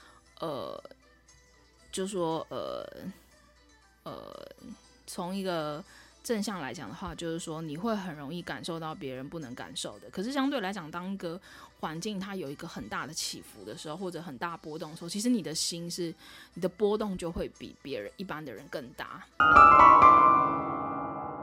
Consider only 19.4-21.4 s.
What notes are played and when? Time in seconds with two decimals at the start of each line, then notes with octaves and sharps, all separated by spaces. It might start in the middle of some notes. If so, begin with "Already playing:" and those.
Already playing: D#6 F6 F#6
19.51 F6
19.56 D6 E6
19.71 C6
19.79 B5 C#6
20.02 C6 D6